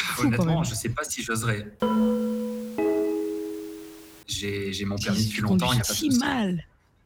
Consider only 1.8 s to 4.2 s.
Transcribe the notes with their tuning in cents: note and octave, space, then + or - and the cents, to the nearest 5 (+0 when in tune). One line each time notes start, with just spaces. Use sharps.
A3 +0 B4 +0
E4 -40 G#4 +0